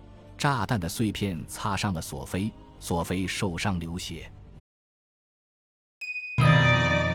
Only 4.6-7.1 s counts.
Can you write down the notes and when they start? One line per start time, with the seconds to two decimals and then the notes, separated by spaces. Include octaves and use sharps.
6.01 D#7
6.38 F2 B2 D#3 D#4 D5 D#6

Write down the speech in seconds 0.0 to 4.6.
炸弹的碎片擦伤了索菲，索菲受伤流血。